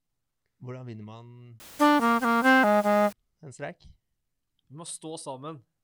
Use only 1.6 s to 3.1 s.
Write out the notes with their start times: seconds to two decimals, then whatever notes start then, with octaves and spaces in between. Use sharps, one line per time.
1.79 D4
2.01 A#3
2.21 C4
2.24 A#3
2.43 C4
2.64 G#3
2.84 G#3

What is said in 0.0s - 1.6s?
Hvordan vinner man